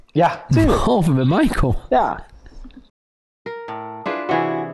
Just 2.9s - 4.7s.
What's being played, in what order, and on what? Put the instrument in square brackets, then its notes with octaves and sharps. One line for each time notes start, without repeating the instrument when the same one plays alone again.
[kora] A#4
[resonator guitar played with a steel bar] A2
[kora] D4 F4 B4 [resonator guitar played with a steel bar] E4 G#4
[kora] C3 E3 G#4 [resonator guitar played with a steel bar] E4 F#4